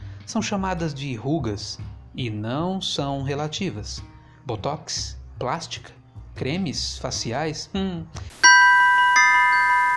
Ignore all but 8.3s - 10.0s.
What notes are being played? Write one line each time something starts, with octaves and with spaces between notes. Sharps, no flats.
B5 G6 B6
B5
B5
B5
D#6 A6 C7
B5
G6
B5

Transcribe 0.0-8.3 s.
São chamadas de rugas e não são relativas. Botox, plástica, cremes faciais, hum,